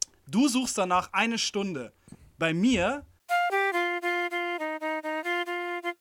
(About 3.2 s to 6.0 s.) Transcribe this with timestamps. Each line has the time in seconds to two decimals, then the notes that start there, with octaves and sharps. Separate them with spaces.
3.29 F5
3.51 G4
3.73 F4
4.02 F4
4.31 F4
4.59 D#4
4.80 D#4
5.03 D#4
5.24 F4
5.46 F4
5.83 F4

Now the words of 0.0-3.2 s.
du suchst danach eine Stunde. Bei mir,